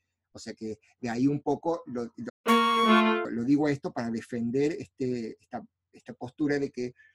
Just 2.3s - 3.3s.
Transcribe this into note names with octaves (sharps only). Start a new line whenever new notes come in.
A#3 C#6
A3 F4